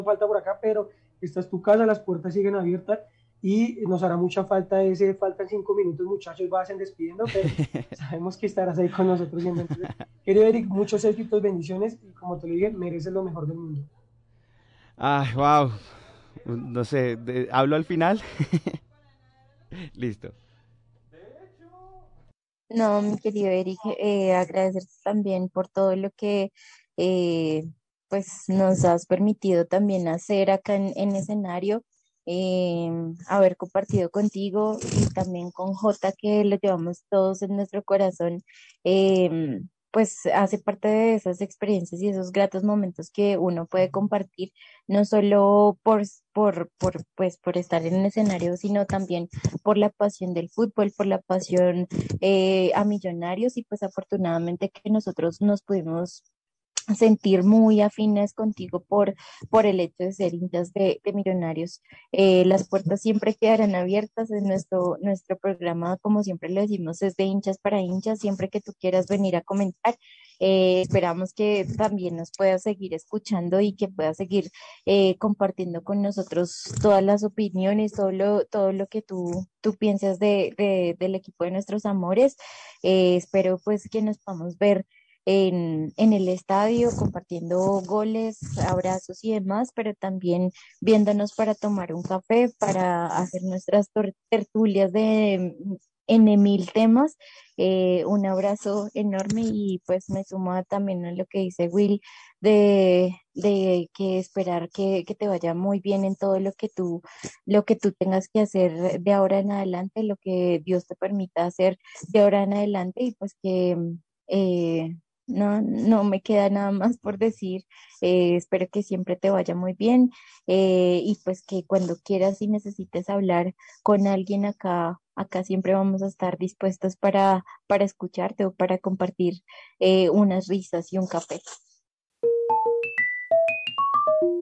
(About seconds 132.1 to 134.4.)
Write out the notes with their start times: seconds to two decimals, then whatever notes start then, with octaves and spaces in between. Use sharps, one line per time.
132.23 A#4
132.50 A5
132.66 A#4
132.83 E7
132.98 B6
133.31 E5
133.48 D#7
133.67 F7
133.78 C#6
133.94 D6
134.07 D#5
134.22 F4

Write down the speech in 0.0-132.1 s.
falta por acá, pero esta es tu casa, las puertas siguen abiertas y nos hará mucha falta ese, faltan cinco minutos muchachos, ser despidiendo, pero sabemos que estarás ahí con nosotros siempre. querido Eric, muchos éxitos, bendiciones y como te lo dije, mereces lo mejor del mundo. Ay, wow, no sé, ¿hablo al final? Listo. No, mi querido Eric, eh, agradecerte también por todo lo que eh, pues nos has permitido también hacer acá en, escenario, eh, haber compartido contigo y también con J que lo llevamos todos en nuestro corazón. Eh, pues hace parte de esas experiencias y esos gratos momentos que uno puede compartir, no solo por, por, por, pues, por estar en el escenario, sino también por la pasión del fútbol, por la pasión eh, a millonarios. Y pues afortunadamente que nosotros nos pudimos sentir muy afines contigo por, por el hecho de ser hinchas de, millonarios. Eh, las puertas siempre quedarán abiertas en nuestro, nuestro programa, como siempre le decimos, es de hinchas para hinchas, siempre que tú quieras venir a comentar. Eh, esperamos que también nos puedas seguir escuchando y que puedas seguir eh, compartiendo con nosotros todas las opiniones, todo lo, todo lo que tú, tú piensas de, de del equipo de nuestros amores. espero pues que nos podamos ver en, en el estadio, compartiendo goles, abrazos y demás, pero también viéndonos para tomar un café, para hacer nuestras tertulias de en mil temas. Eh, un abrazo enorme y pues me sumo también a lo que dice Will de, de que esperar que, que, te vaya muy bien en todo lo que tú, lo que tú tengas que hacer de ahora en adelante, lo que Dios te permita hacer de ahora en adelante y pues que eh, no, no me queda nada más por decir. Eh, espero que siempre te vaya muy bien eh, y pues que cuando quieras y necesites hablar con alguien acá, acá siempre vamos a estar dispuestos para, para escucharte o para compartir eh, unas risas y un café.